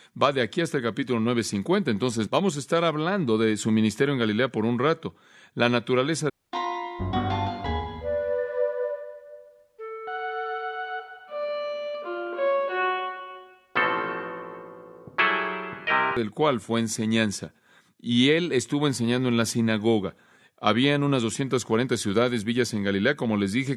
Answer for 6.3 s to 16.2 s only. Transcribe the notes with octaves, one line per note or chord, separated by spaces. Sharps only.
F4 A#5 B5
G1 F#2
G2 A#3 B3 F#4
F4 F5 A5
F5
D1 D#2 G#4 B5
B4 D5
A4
F#5
D5
F4
C#5
F#4
A1 B2 F3 A3 C4 A4
F#3 G3 E4 G#4 A4 E5
C3 G3 E4 A#4 D#5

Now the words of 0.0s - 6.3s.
va de aquí hasta el capítulo 9.50. Entonces vamos a estar hablando de su ministerio en Galilea por un rato, la naturaleza